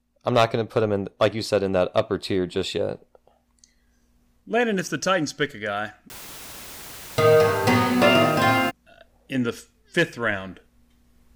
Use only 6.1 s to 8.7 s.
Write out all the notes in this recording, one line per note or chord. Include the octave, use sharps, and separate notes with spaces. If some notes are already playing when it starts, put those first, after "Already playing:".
D#3
G2
F#3 B3
F4 D5 E5
D#3
C4 F4